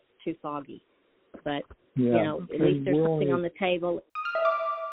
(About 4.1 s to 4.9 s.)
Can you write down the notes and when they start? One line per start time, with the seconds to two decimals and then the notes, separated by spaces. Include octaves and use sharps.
4.15 D#6
4.25 F6
4.35 E5
4.45 D6